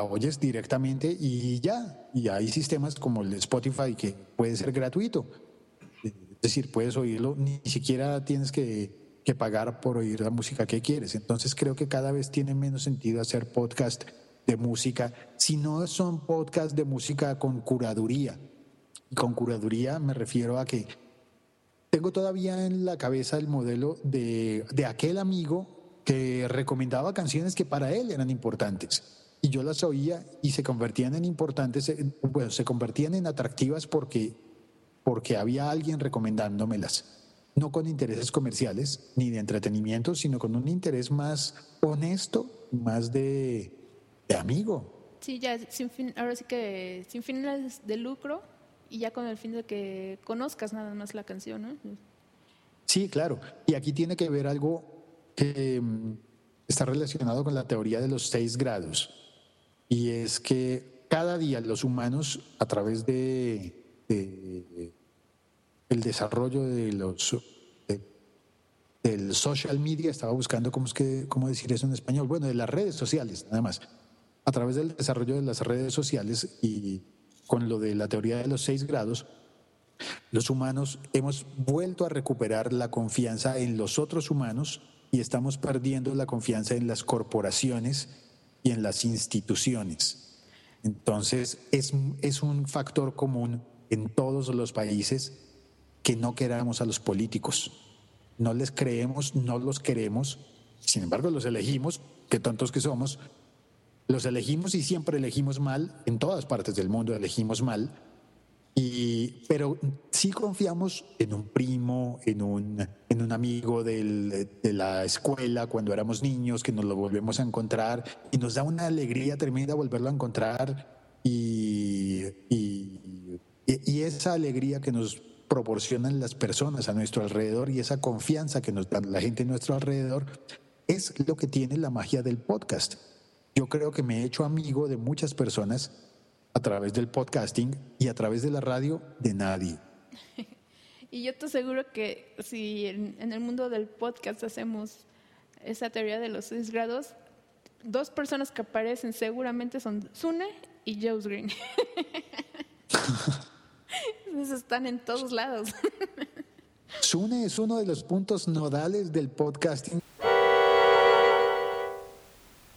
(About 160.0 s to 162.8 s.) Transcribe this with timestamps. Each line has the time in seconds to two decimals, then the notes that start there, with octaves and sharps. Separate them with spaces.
160.22 G4 A#4 B4 C#5 E5 F#5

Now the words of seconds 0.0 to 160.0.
oyes directamente y ya. Y hay sistemas como el Spotify que puede ser gratuito. Es decir, puedes oírlo, ni siquiera tienes que, que pagar por oír la música que quieres. Entonces creo que cada vez tiene menos sentido hacer podcast de música, si no son podcast de música con curaduría. Y con curaduría me refiero a que tengo todavía en la cabeza el modelo de, de aquel amigo que recomendaba canciones que para él eran importantes. Y yo las oía y se convertían en importantes, bueno, se convertían en atractivas porque, porque había alguien recomendándomelas. No con intereses comerciales ni de entretenimiento, sino con un interés más honesto, más de, de amigo. Sí, ya sin fin, ahora sí que sin fines de lucro y ya con el fin de que conozcas nada más la canción, ¿no? Sí, claro. Y aquí tiene que ver algo que mm, está relacionado con la teoría de los seis grados. Y es que cada día los humanos, a través de, de- el desarrollo de los de- del social media, estaba buscando cómo es que cómo decir eso en español, bueno, de las redes sociales, nada más. A través del desarrollo de las redes sociales y con lo de la teoría de los seis grados, los humanos hemos vuelto a recuperar la confianza en los otros humanos y estamos perdiendo la confianza en las corporaciones y en las instituciones. Entonces, es, es un factor común en todos los países que no queramos a los políticos. No les creemos, no los queremos, sin embargo los elegimos, que tantos que somos, los elegimos y siempre elegimos mal, en todas partes del mundo elegimos mal, y, pero sí confiamos en un primo, en un, en un amigo del- de la escuela cuando éramos niños, que nos lo volvemos a encontrar y nos da una alegría tremenda volverlo a encontrar y, y, y- esa alegría que nos proporcionan las personas a nuestro alrededor y esa confianza que nos da la gente a nuestro alrededor es lo que tiene la magia del podcast. Yo creo que me he hecho amigo de muchas personas a través del podcasting y a través de la radio de nadie. Y yo te aseguro que si en, en el mundo del podcast hacemos esa teoría de los seis grados, dos personas que aparecen seguramente son Sune y Joe's Green. Están en todos lados. Sune es uno de los puntos nodales del podcasting